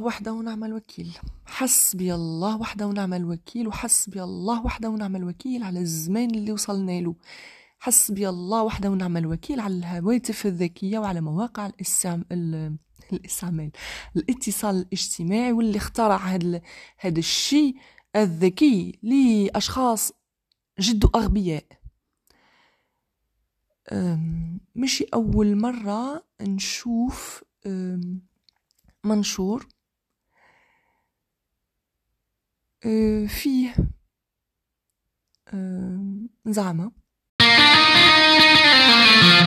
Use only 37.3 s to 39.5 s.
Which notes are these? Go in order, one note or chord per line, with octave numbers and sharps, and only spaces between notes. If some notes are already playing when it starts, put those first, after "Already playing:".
A#3
D4
D#4
F4
D#4
D#4
D#4
D4
C4
A#3
A3
F3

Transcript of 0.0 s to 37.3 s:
وحده ونعم الوكيل. حسبي الله وحده ونعم الوكيل وحسبي الله وحده ونعم الوكيل على الزمان اللي وصلنا له. حسبي الله وحده ونعم الوكيل على الهواتف الذكية وعلى مواقع الاستعم... الإستعمال الاتصال الاجتماعي واللي اخترع هذا هذا الشيء الذكي لأشخاص جد أغبياء. مش أول مرة نشوف منشور فيه زعمة